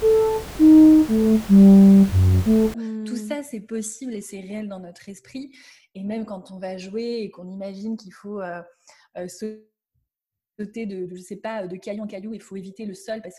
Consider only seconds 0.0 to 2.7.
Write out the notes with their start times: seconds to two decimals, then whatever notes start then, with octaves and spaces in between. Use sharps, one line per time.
0.02 A4
0.59 D#4
1.08 A3
1.49 G3
2.12 F#2
2.46 A3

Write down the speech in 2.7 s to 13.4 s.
Euh, tout hmm. ça, c'est possible et c'est réel dans notre esprit. Et même quand on va jouer et qu'on imagine qu'il faut euh, se sauter de, je sais pas, de caillou en caillou, il faut éviter le sol parce